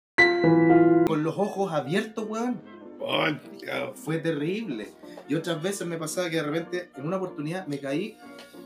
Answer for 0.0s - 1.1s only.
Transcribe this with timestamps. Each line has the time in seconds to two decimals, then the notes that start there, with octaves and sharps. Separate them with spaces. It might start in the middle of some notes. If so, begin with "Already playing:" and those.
0.18 F4 B6
0.44 E3
0.69 F4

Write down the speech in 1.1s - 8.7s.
con los ojos abiertos, weón. Oh. Fue terrible. Y otras veces me pasaba que de repente, en una oportunidad, me caí